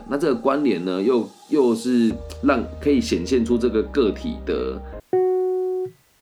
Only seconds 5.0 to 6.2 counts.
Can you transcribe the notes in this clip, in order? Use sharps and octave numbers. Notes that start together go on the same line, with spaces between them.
F#4